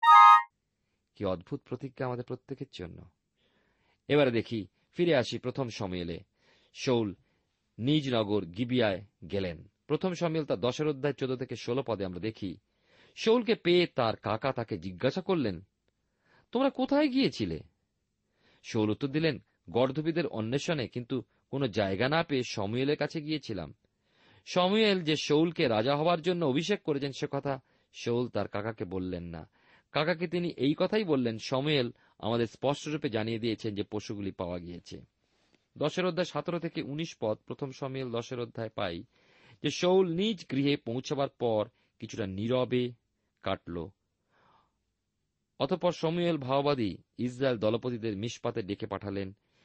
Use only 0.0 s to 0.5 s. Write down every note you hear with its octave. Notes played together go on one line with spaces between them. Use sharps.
G#5 A#5 C6 D#6